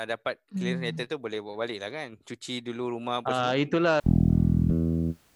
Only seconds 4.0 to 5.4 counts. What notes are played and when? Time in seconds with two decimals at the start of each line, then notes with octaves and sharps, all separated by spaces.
4.06 E1
4.70 E2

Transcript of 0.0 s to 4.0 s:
dapat clearance Hmm. letter tu boleh bawa balik lah kan? Cuci dulu rumah apa Ah semua. itulah